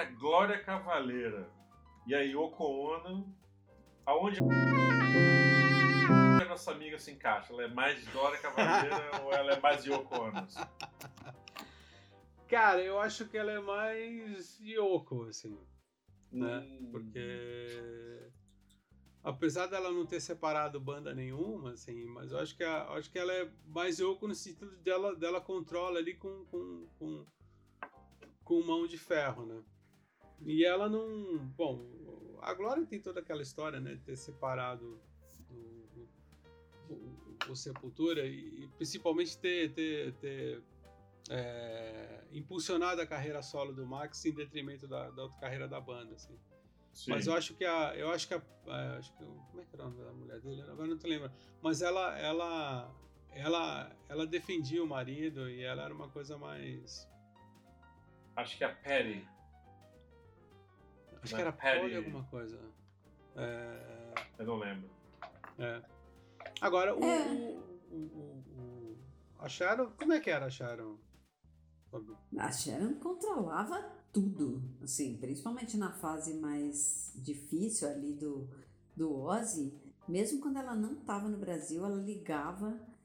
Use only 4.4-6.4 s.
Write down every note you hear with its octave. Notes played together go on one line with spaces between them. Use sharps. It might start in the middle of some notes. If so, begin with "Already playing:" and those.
Already playing: C3 F3 A#3 C#4 E4
A#4
A#4
C#5
C5
A#4
G4
C#3 F3 C4 F4
C3 G3 C4 E4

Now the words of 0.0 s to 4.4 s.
a Glória Cavaleira e a Yoko Ono, aonde